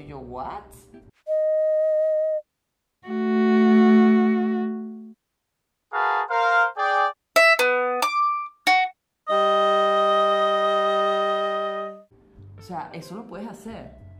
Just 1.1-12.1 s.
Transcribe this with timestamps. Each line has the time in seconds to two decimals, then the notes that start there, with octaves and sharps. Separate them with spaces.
1.28 D#5
3.07 A3 F#4
5.93 F#4 G#4 A#4 B4 F5 A5
6.30 A#4 C5 F5
6.77 G#4 D5 G5
7.36 E5
7.59 B3
8.02 D6
8.67 F#4
9.28 G3 D#5